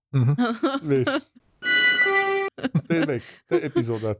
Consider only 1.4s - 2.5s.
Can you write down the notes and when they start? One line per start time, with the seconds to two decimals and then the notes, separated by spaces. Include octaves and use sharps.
1.64 F#6 B6
2.05 G4